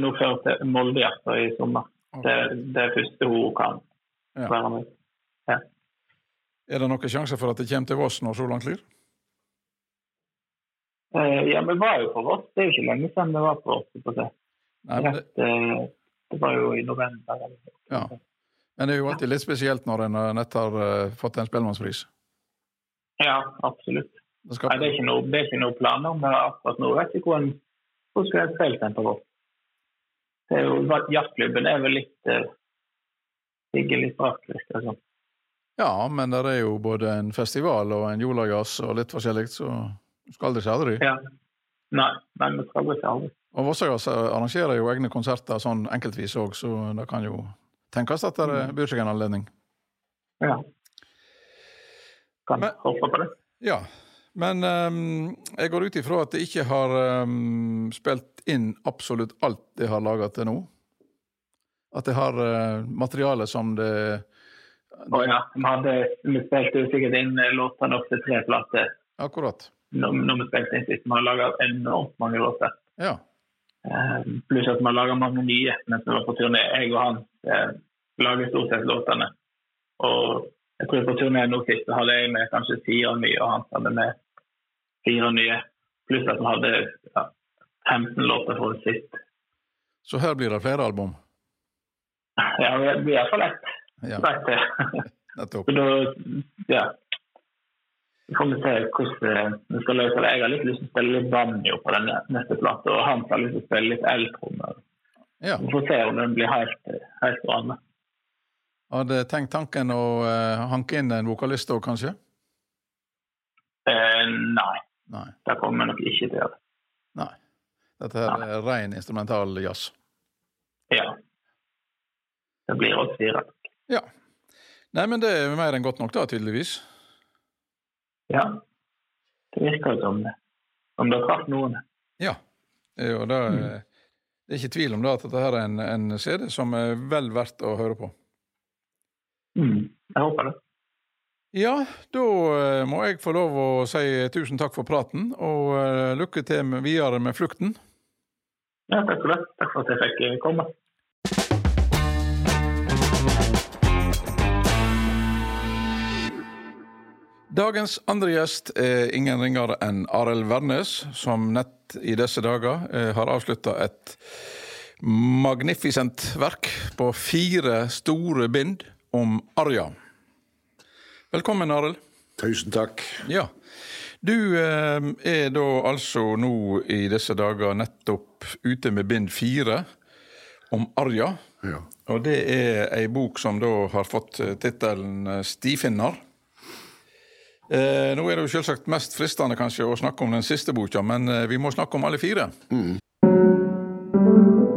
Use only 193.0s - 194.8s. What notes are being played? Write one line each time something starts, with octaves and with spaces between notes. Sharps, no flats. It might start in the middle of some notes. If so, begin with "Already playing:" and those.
F#3
G3
A3
G3
B3